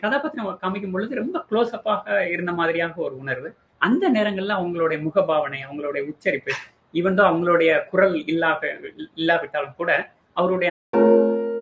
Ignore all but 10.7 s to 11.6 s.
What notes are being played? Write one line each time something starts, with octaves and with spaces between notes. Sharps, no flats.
A3 C4 F4 G#4 A#4 C#5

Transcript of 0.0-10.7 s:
கதாபாத்திரம் காமிக்கும் பொழுது ரொம்ப க்ளோஸ் அப்பாக இருந்த மாதிரியாக ஒரு உணர்வு. அந்த நேரங்கள்ல அவங்களுடைய முகபாவனை அவங்களுடைய உச்சரிப்பு ஈவன் தான் அவங்களுடைய குரல் இல்லாத இல்லாவிட்டாலும் கூட அவருடைய